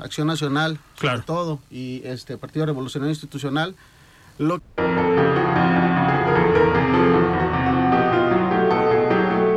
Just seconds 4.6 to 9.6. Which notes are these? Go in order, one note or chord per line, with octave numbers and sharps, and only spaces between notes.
F2 A#4
F2 A4
C#3 G4
F3 F#4
F2 F4
F2
F#4
C#3
G#4
F3
A#4
E2 A4
E2 A#4
C3 G#4
F3 A4
E2 F#4
E2
F#4
C3
F#4
F3
B2 G4
B2 F4
F#3 F#4
A3 G4
B2 A4
B2 G#4
F#3 G4
A3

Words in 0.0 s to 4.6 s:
Acción Nacional, claro. todo, y este Partido Revolucionario Institucional, lo